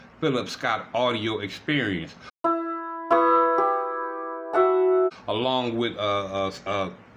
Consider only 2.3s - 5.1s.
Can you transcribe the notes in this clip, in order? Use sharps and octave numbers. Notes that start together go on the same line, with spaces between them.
E4
E4 B4 C#6 D#6
G4
F#4 E5 F#5 A5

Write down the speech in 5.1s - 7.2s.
along with uh, uh, uh